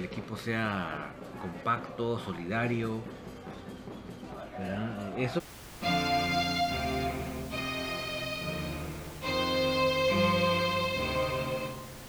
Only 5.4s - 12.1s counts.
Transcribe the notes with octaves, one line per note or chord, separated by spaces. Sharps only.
F2 D3 F3 F5
D2 C3 F3
F2 C3 F3 D#5
D#2 D3 F3
F2 D#3 C5
G2 F3
D2 C3 D#3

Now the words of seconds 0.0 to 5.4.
el equipo sea compacto, solidario, eso